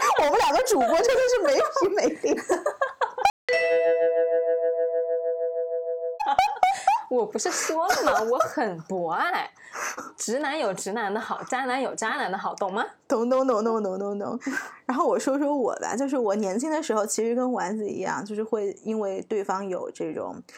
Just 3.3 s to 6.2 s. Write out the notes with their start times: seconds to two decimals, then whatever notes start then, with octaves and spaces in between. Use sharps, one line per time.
3.49 B4 E5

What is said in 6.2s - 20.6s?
我不是说了吗？我很博爱，直男有直男的好，渣男有渣男的好，懂吗？懂懂懂懂懂懂懂。然后我说说我吧，就是我年轻的时候，其实跟丸子一样，就是会因为对方有这种